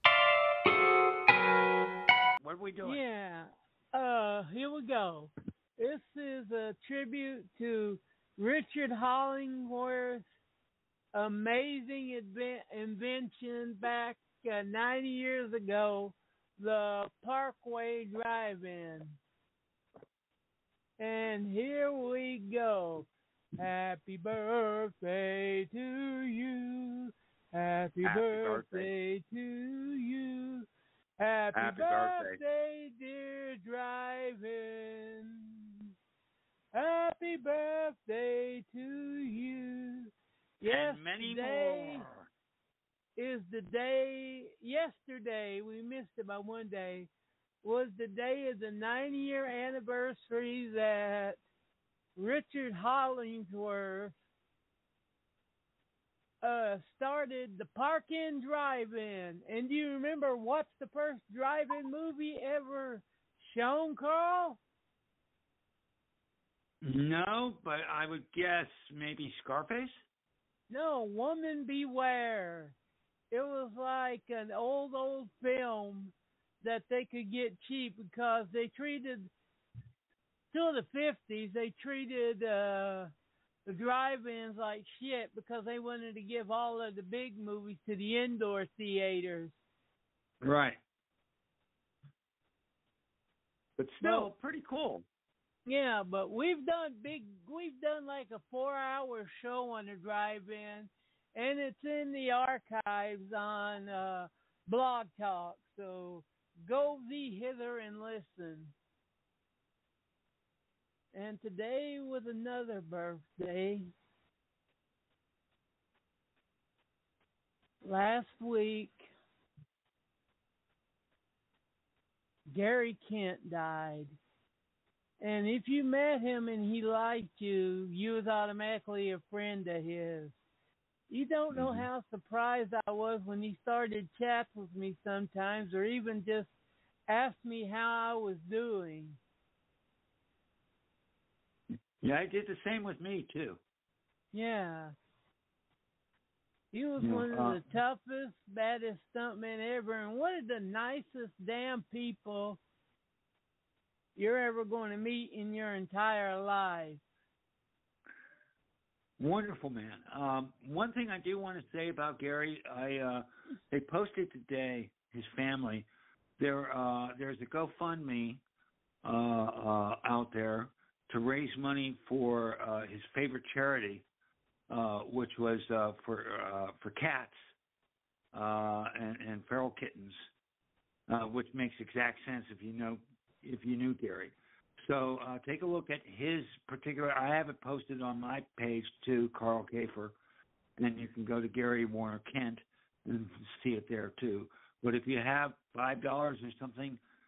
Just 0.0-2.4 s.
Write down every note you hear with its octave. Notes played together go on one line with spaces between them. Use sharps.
D5 E5 F5 C6 D6
F#4 G#4 A4 C5 F#5
F#3 F#4 A#4 B4 G#5
F#5 B5